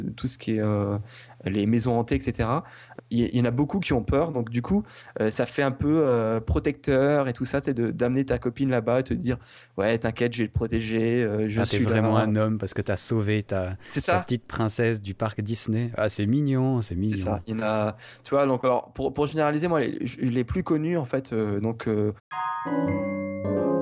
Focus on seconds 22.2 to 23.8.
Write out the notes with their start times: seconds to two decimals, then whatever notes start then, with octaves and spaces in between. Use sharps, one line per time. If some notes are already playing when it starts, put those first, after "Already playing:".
22.31 F#5 A#5 C6 D#6 G#6
22.65 E3 C#4 D4 B4 B5
22.85 G2 C#5 C7
23.44 G3 G#3 D4 B4 C5 D5
23.56 E3 C#4 F4 G#4 C5